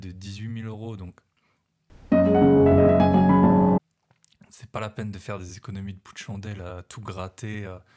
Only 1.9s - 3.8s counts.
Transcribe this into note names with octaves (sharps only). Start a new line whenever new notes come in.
F#2 D#5
G#3
F#5
C#3
F#1
E5
F#1
D#5
C#3 E5
F#2 G#5
F#3 G#5
C#3 B5
G#1 A5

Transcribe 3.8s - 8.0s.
c'est pas la peine de faire des économies de bout de chandelle à tout gratter.